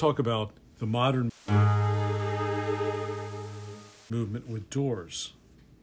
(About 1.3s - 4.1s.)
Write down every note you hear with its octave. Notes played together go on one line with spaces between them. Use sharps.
G#2 D#4 G#4 A4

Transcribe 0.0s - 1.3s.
talk about the modern